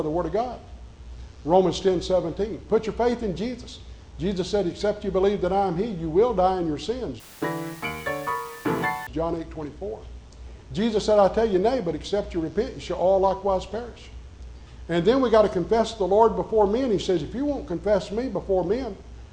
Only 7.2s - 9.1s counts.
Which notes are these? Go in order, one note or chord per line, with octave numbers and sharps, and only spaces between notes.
D3 E3 B5 A#6
D#2 C#7 D7 F#7
D3 C#5 A6
A#4 B5 C#6 D#6
D#2 C3 E3 F3 A3
F#5 A5 B5 C#6 A6 C7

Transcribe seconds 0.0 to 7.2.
the Word of God. Romans 10 17. Put your faith in Jesus. Jesus said, Except you believe that I am He, you will die in your sins.